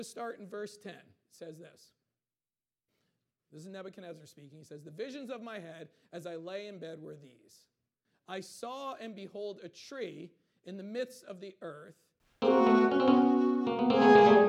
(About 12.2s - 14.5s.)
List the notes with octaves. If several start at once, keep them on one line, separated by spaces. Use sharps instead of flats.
A#3 C4 G#4
F#4
A3 B3
C#4 F#4
C4
B3 C#4
A#3
B3
A#3 C4 G#4 A#4
A3 B3
G#3 A#3
G3 A3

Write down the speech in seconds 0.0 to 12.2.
to start in verse 10. It says this. This is Nebuchadnezzar speaking. He says, The visions of my head as I lay in bed were these I saw and behold a tree in the midst of the earth,